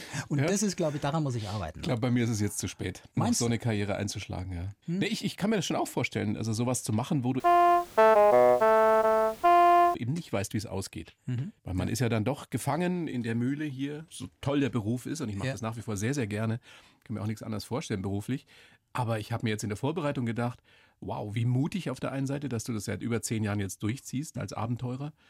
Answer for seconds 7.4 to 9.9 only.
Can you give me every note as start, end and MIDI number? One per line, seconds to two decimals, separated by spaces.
7.44 7.77 65
7.98 8.11 57
8.15 8.30 56
8.32 8.54 47
8.61 9.03 57
9.03 9.28 57
9.44 9.90 65